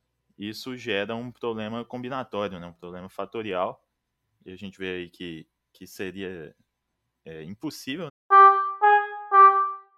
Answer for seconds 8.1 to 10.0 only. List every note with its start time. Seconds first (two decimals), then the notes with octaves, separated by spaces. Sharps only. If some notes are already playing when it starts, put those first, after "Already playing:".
8.31 G4
8.82 G#4
9.32 G4